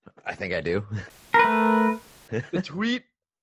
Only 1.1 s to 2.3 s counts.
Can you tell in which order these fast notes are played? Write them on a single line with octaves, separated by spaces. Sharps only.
A#4 B4 A3